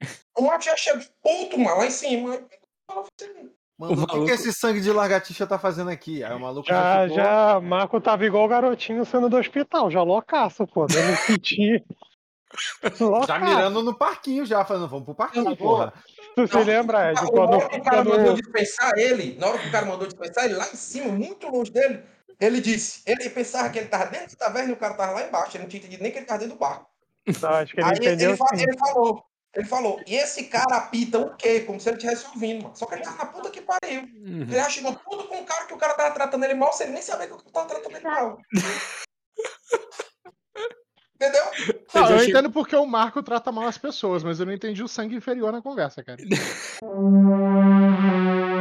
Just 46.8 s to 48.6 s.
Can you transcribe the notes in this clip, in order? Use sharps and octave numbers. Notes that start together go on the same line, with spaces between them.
A3
G3
F#3
G3
F#3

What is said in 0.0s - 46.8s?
O Marco já chegou puto, mano, lá em cima. Falou, foi isso aí. Mano, o, que, maluco- que esse sangue de lagartixa tá fazendo aqui? Aí o maluco Já, ficou- já, Marco tava igual o garotinho sendo do hospital, já loucaço, pô, dando piti. Já mirando no parquinho, já, falando, vamos pro parquinho, porra. Tu se lembra, Ed? Na Quando, hora que o cara quando- mandou dispensar ele, na hora que o cara mandou dispensar ele, lá em cima, muito longe dele, ele disse, ele pensava que ele tava dentro da taverna e o cara tava lá embaixo, ele não tinha entendido nem que ele tava dentro do barco. Não, acho que ele Aí entendeu ele, assim. ele falou, ele falou, e esse cara apita o quê? Como se ele estivesse ouvindo, mano. Só que ele tava na puta que pariu. Uhum. Ele já chegou tudo com o cara que o cara tava tratando ele mal, sem ele nem saber que o cara tava tratando ele mal. Entendeu? Não, eu entendo porque o Marco trata mal as pessoas, mas eu não entendi o sangue inferior na conversa, cara.